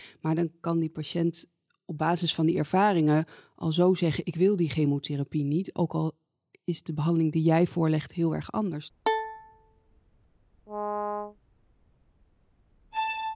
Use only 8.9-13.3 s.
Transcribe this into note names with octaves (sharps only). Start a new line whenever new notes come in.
A4
G#3
A5